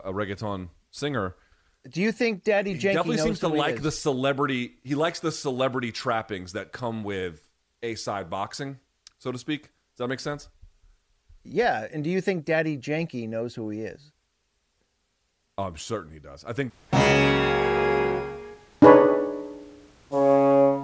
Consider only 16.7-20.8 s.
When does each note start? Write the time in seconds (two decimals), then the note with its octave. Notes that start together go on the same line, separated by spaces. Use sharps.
16.93 C#2 C#3 F#3 A#3 G#4 D#5
18.82 D4 D#4 G#4 B4 C#5
20.13 C#3 C#5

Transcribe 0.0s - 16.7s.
a reggaeton singer Do you think Daddy he Janky definitely knows seems to like the celebrity. He likes the celebrity trappings that come with a side boxing, so to speak. Does that make sense? Yeah, and do you think Daddy Janky knows who he is? Oh, I'm certain he does. I think